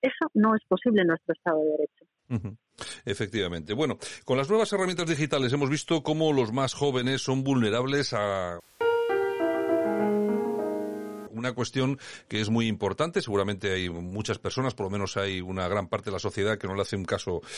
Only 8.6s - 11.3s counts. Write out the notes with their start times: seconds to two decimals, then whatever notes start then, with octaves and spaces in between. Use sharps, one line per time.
8.81 A#4
9.09 G4
9.40 E4
9.54 G4
9.69 E4
9.85 G#3
9.99 G#3
10.28 A#3
10.38 G#3
10.45 A#3
10.59 D#4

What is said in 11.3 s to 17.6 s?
una cuestión que es muy importante. Seguramente hay muchas personas, por lo menos hay una gran parte de la sociedad que no le hace un caso